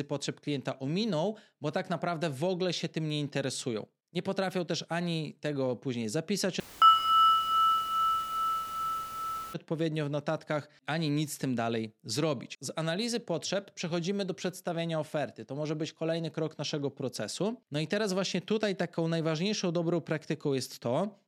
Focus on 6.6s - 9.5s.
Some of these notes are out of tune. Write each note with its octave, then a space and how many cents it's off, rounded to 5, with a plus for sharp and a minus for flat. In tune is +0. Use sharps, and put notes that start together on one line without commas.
E6 +0